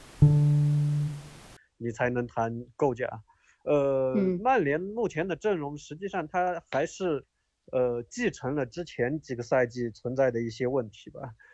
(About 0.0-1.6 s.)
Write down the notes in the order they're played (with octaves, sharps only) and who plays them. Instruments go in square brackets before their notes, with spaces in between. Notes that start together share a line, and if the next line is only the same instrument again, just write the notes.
[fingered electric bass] D3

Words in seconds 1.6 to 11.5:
你才能谈构架。呃，曼联目前的阵容实际上他还是呃继承了之前几个赛季存在的一些问题吧，